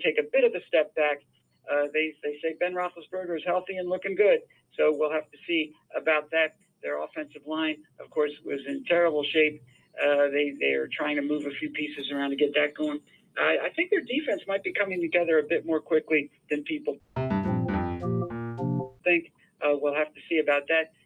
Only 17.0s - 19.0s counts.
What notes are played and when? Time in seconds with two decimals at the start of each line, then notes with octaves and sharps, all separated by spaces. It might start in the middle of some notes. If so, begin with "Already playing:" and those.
17.16 C3
17.30 G2
17.44 G2 A#2 F3 C4
17.68 G2
17.73 F2
18.02 A#2 F3 A#3 G4
18.30 A#2
18.59 C3 F3 A#3 D4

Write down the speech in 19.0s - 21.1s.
think. Uh, we'll have to see about that.